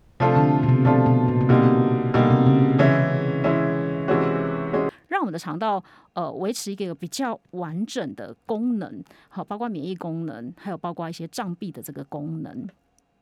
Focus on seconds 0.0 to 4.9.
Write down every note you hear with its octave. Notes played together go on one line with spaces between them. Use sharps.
C3 F3 A3 D4 F4 A4
D3
B2
C3
B2 F3 A3 D4 F4 A4
B2
A#2
C3
B2 D3 G3 A#3 D#4
B2 D3 G3 A#3 D#4
C3
C#3
C#3 E3 G#3 C#4 E4
E3 G#3 C#4 E4
C3 E3 G#3 C#4 F#4
G#3 C#4 F#4